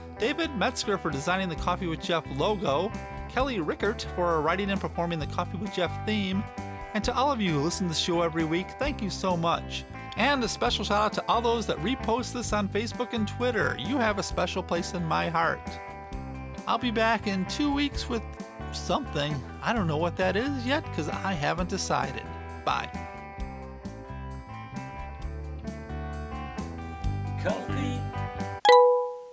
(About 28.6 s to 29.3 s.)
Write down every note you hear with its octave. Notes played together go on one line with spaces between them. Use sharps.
B4 G#5 B5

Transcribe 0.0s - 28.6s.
David Metzger for designing the Coffee with Jeff logo, Kelly Rickert for writing and performing the Coffee with Jeff theme, and to all of you who listen to the show every week, thank you so much. And a special shout out to all those that repost this on Facebook and Twitter. You have a special place in my heart. I'll be back in two weeks with something. I don't know what that is yet because I haven't decided. Bye. Coffee